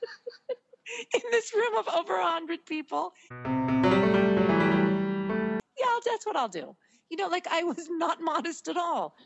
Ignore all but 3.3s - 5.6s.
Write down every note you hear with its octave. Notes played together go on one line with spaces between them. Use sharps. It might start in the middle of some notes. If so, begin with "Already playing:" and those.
Already playing: B2
C3
C3
F#3
G3
A3
G3
F#3
E3
G3
G3
A3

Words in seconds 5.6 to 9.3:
Yeah, that's what I'll do. You know, like I was not modest at all.